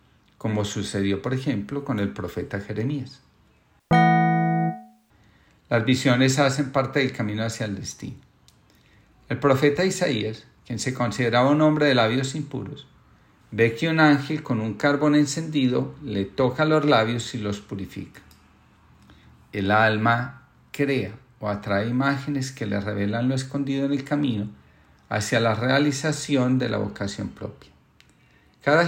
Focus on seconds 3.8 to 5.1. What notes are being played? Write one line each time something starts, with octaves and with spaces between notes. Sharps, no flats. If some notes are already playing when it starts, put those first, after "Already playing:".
E3 A3 F#5 A#6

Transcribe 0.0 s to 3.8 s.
como sucedió por ejemplo con el profeta Jeremías.